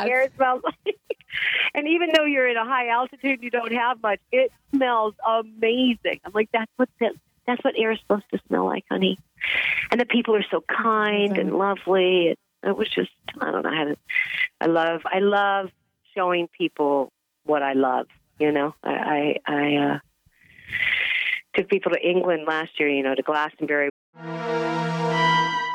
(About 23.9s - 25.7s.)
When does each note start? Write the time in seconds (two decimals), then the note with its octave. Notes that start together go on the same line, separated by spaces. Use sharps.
24.13 E3 A#3 A#4
25.12 B5 G6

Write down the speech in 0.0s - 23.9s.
what air smells like." And even though you're in a high altitude, you don't have much. It smells amazing. I'm like, that's what the, that's what air is supposed to smell like, honey. And the people are so kind and lovely. It, it was just, I don't know how to. I love, I love showing people what I love. You know, I, I, I uh, took people to England last year. You know, to Glastonbury.